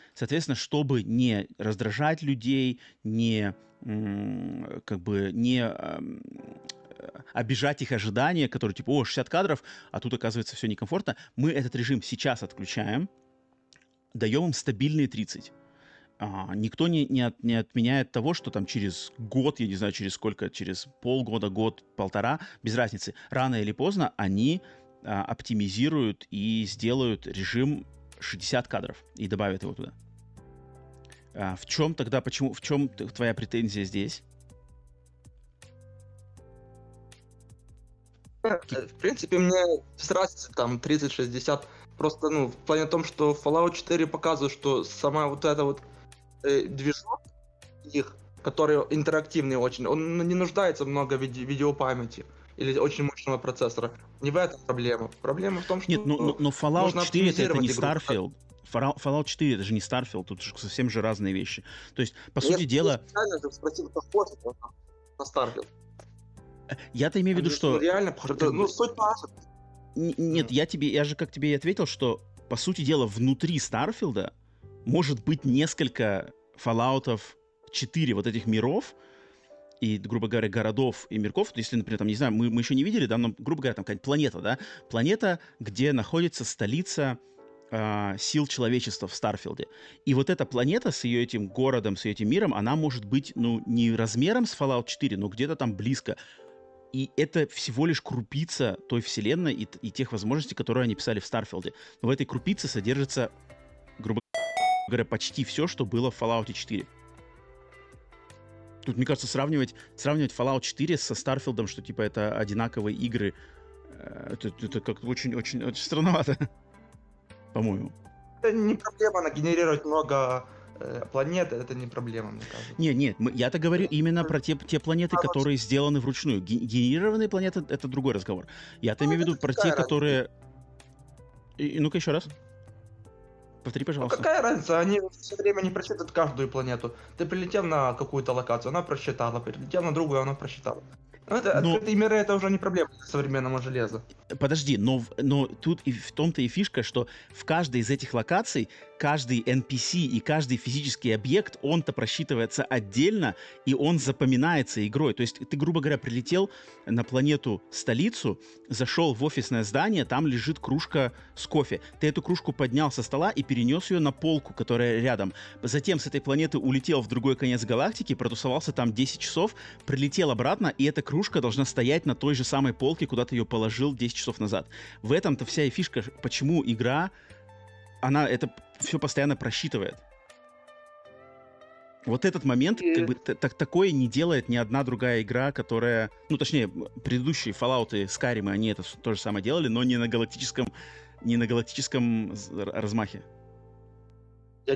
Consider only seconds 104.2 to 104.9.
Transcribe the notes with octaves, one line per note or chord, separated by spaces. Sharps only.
E5
F#5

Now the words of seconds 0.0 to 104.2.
Соответственно, чтобы не раздражать людей, не как бы не обижать их ожидания, которые типа, о, 60 кадров, а тут оказывается все некомфортно, мы этот режим сейчас отключаем, даем им стабильные 30. А, никто не, не, от, не отменяет того, что там через год, я не знаю, через сколько, через полгода, год, полтора, без разницы, рано или поздно они а, оптимизируют и сделают режим 60 кадров и добавят его туда. А, в чем тогда, почему, в чем твоя претензия здесь? В принципе, мне с разницы там 30-60 Просто, ну, в плане том, что Fallout 4 показывает, что сама вот эта вот э, движок их, который интерактивный очень, он не нуждается много в виде видеопамяти или очень мощного процессора. Не в этом проблема. Проблема в том, что... Нет, но, но, но Fallout 4 это, это не Starfield. Fallout 4 это же не Starfield, тут же совсем же разные вещи. То есть, по я сути дела... Я же спросил, похоже на Starfield. Я-то имею в виду, что... Реально похоже. Ну, суть наша. Нет, я тебе, я же как тебе и ответил, что по сути дела внутри Старфилда может быть несколько Fallout 4 вот этих миров, и, грубо говоря, городов и мирков, если, например, там, не знаю, мы, мы еще не видели, да, но, грубо говоря, там какая-нибудь планета, да, планета, где находится столица э, сил человечества в Starfield е. И вот эта планета с ее этим городом, с ее этим миром, она может быть, ну, не размером с Fallout 4, но где-то там близко. И это всего лишь крупица той вселенной и, и тех возможностей, которые они писали в Starfield е. Но в этой крупице содержится, грубо